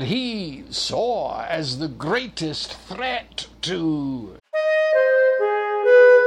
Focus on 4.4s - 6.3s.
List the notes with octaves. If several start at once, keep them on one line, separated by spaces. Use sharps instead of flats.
D#5
C5
G#4
B4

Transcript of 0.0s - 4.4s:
he saw as the greatest threat to